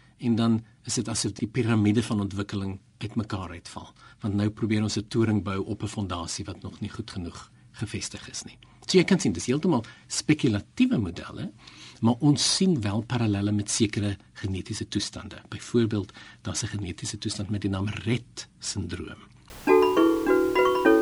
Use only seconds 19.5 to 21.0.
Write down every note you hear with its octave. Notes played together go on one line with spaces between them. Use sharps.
D4 F#4 A4 A5
B5
E4 G#4 B4 C#6
D4 F#4 B4
F#4 B4 B5
C#6
B5
C#4 E4 A4 C#5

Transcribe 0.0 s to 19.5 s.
en dan is dit asof die piramide van ontwikkeling uitmekaar uitval want nou probeer ons 'n toring bou op 'n fondasie wat nog nie goed genoeg gevestig is nie. So jy kan sien dis heeltemal spekulatiewe modelle, maar ons sien wel parallelle met sekere genetiese toestande. Byvoorbeeld, daar's 'n genetiese toestand met die naam Rett sindroom